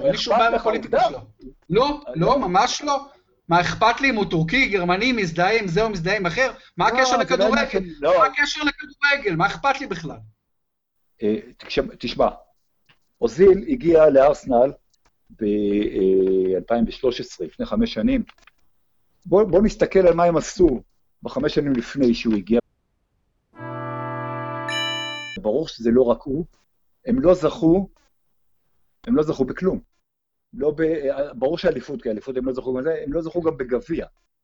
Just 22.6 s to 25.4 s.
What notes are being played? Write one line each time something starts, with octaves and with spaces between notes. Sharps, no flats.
B2 D4 E4
A6 D7 F#7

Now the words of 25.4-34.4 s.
ברור שזה לא רק הוא, הם לא זכו, הם לא זכו בכלום. לא ב... ברור שאליפות, כי אליפות הם לא זכו בזה, הם לא זכו גם בגביע.